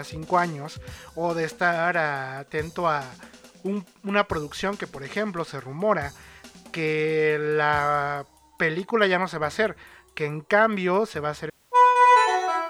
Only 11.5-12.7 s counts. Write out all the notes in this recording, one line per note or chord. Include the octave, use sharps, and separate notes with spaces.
B4
B4
B4
A4
F#4
F#4
E4